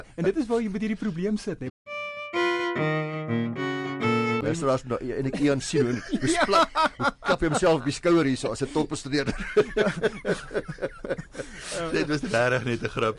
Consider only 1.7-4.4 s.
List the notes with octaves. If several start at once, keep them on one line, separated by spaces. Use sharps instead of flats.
D5
F4 B4
D#3
A#2
C#3 F#4
A#2 A4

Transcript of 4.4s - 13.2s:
Luister as nou en ek Ian sien hoe besplak klap homself op die skouer hier so as 'n topbestuurder. dit was regtig net 'n grap.